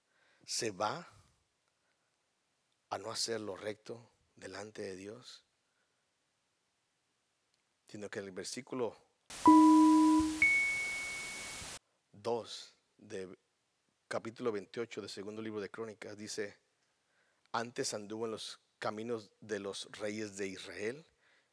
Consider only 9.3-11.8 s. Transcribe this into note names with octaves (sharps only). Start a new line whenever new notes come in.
D#4 B5
C#7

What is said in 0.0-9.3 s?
se va a no hacer lo recto delante de Dios, sino que el versículo